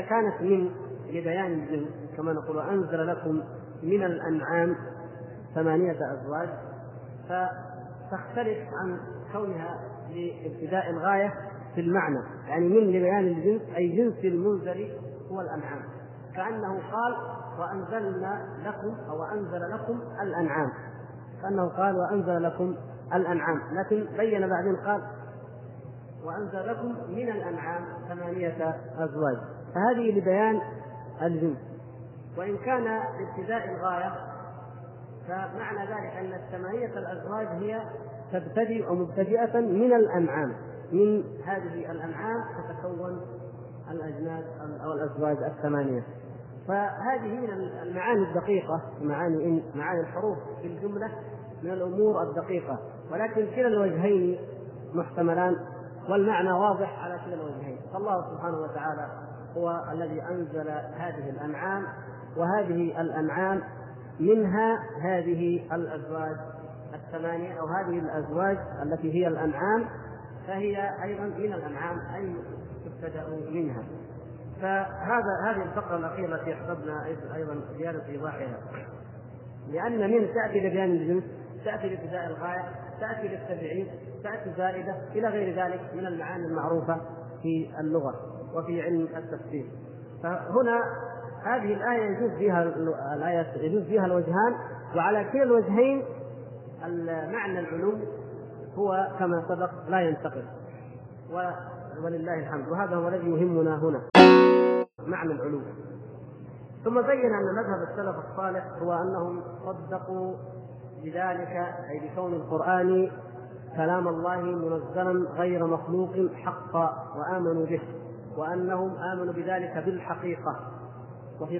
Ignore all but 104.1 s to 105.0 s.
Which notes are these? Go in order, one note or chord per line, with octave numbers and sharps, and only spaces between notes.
F#3 B3 C#4 F#4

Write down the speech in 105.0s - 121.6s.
معنى العلو. ثم بين أن مذهب السلف الصالح هو أنهم صدقوا بذلك أي بكون القرآن كلام الله منزلا غير مخلوق حقا وآمنوا به وأنهم آمنوا بذلك بالحقيقة. وفي